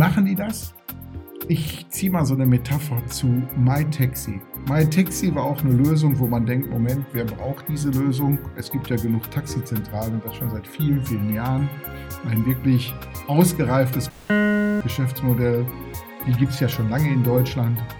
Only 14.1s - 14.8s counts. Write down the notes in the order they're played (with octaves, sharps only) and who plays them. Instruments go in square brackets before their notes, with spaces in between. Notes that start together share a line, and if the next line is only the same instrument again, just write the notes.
[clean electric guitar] G#3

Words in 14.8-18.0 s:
Geschäftsmodell. Die gibt es ja schon lange in Deutschland.